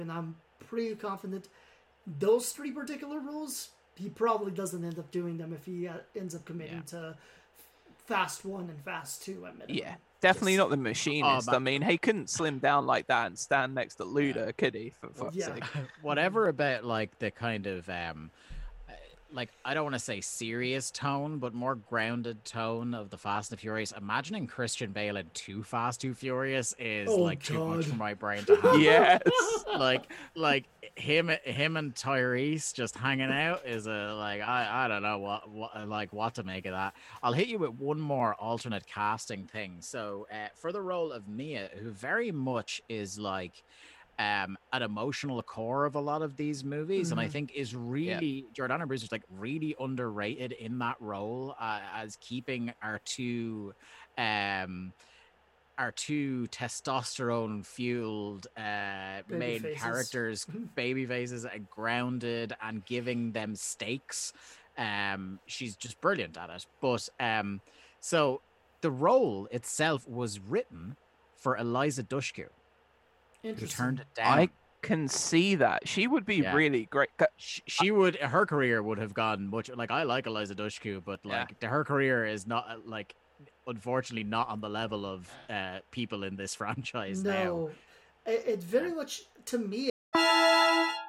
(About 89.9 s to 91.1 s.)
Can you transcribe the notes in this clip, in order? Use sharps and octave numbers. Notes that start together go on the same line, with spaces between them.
E4 E5 G#5 A5 F6